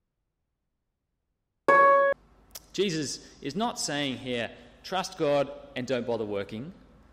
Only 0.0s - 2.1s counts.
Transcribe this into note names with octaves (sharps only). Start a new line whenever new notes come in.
C#5